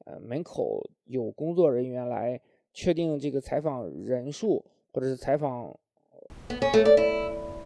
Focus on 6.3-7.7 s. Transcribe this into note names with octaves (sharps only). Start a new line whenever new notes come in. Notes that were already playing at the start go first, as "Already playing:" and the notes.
B3
C#4
A3
D5
E4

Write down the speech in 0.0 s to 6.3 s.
呃，门口有工作人员来。确定这个采访人数或者是采访